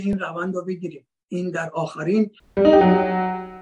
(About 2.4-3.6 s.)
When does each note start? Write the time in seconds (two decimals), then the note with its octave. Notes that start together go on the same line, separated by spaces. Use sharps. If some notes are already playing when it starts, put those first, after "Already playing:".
2.57 G3
2.65 D#4
2.73 G4
2.81 F#3